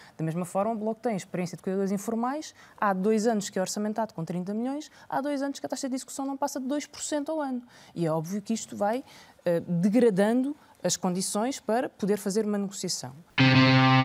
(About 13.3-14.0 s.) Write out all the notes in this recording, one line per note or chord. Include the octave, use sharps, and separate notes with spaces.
C3
C3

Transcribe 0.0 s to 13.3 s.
Da mesma forma, o Bloco tem experiência de cuidadores informais, há dois anos que é orçamentado com 30 milhões, há dois anos que a taxa de discussão não passa de 2% ao ano. E é óbvio que isto vai uh, degradando as condições para poder fazer uma negociação.